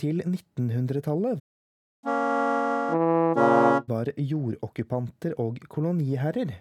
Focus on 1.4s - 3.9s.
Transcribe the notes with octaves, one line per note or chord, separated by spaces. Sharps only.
A#3 C#4
E3
A#2 C#3 C#4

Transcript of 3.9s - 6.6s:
var jordokkupanter og koloniherrer